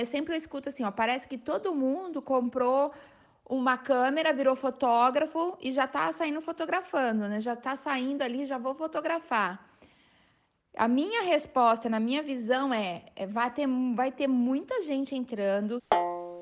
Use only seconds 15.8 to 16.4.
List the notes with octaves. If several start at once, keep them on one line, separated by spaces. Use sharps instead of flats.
F3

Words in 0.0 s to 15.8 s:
Eu sempre escuto assim, ó, parece que todo mundo comprou uma câmera, virou fotógrafo e já tá saindo fotografando, né? Já tá saindo ali, já vou fotografar. A minha resposta, na minha visão, é, é vai, ter, vai ter muita gente entrando